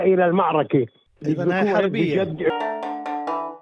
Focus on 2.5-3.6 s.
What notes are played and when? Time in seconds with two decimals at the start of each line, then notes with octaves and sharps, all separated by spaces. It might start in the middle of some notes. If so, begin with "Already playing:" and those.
Already playing: D3 A#4
2.60 A3
2.83 D3
3.06 D3
3.27 E3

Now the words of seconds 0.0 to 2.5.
إلى المعركة. بقوة- حربية. بجد